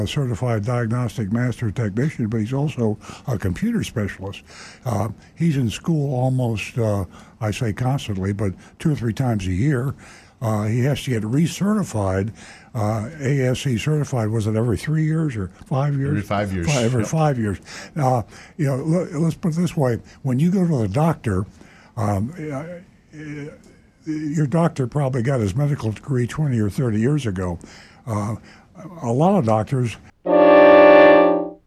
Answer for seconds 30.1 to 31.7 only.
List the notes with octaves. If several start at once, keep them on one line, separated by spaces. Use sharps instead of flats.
F3 D4 D#4 G4 C#5 D5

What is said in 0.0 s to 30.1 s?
a certified diagnostic master technician, but he's also a computer specialist. Uh, he's in school almost, uh, I say constantly, but two or three times a year. Uh, he has to get recertified, uh, ASE certified. Was it every three years or five years? Every five years, Five, every yep. five years. Uh, you know, let, let's put it this way: when you go to the doctor, um, your doctor probably got his medical degree 20 or 30 years ago. Uh, a lot of doctors,